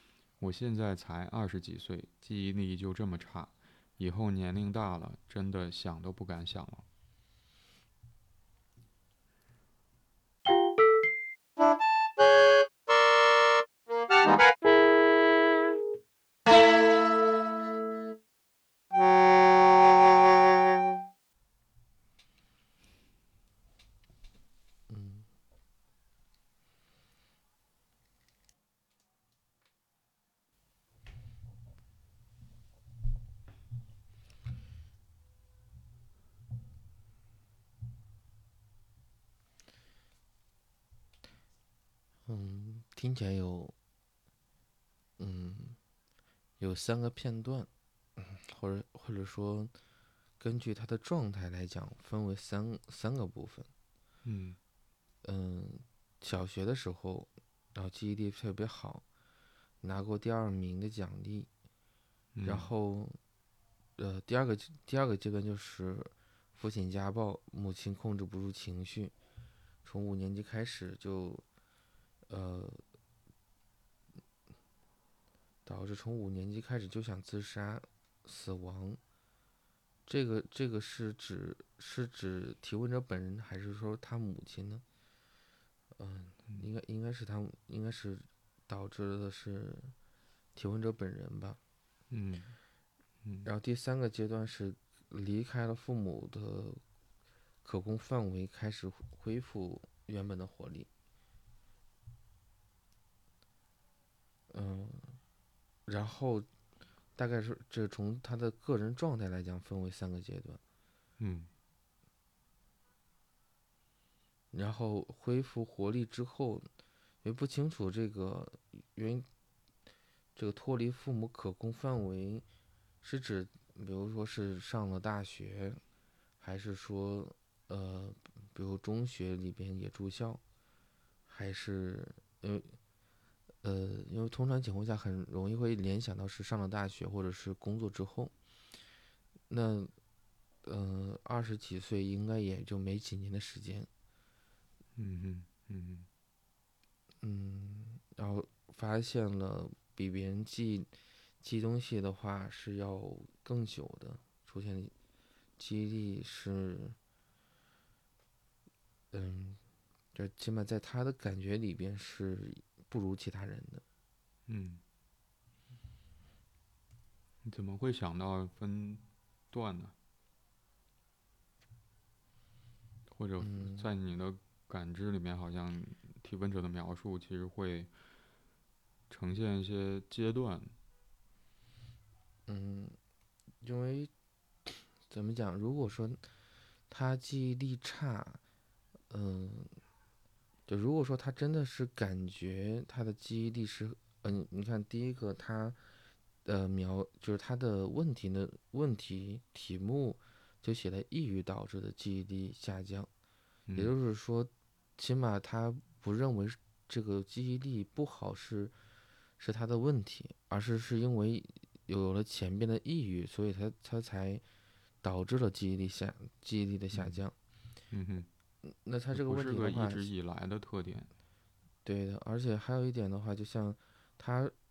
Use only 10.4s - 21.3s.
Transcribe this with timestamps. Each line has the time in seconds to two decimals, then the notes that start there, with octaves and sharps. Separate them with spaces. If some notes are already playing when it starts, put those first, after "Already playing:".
10.45 F4 G4 F5 G5 G7
10.78 A4 E6 B6
11.03 C7
11.59 D4 E4
11.80 A5
12.19 G#4 C#5 G#5 F#6 G6
12.89 A#4 D5 C6 C#6 E6
13.89 A#3
14.10 G4 F#5 A5 F6
14.26 E3 G3 G#3 A#3 B3 D#4
14.39 A#4 B4 F5 F#5 G#5 B5
14.65 E4 G#4 A#4
16.46 A3 E4
18.93 F#3 G5